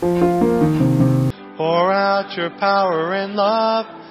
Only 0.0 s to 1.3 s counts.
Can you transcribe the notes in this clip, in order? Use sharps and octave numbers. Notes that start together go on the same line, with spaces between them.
F3
F4
A#3
D#3
C3
C3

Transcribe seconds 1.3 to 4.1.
Pour out your power and love